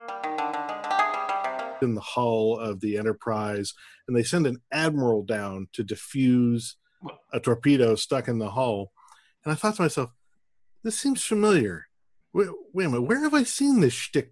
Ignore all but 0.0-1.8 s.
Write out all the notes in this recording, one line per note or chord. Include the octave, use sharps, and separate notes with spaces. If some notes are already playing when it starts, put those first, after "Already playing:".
Already playing: A#3
G3
D#3
D3
D3
G#3
D3
G4
C3 G#4
G3
G3
C3
A#3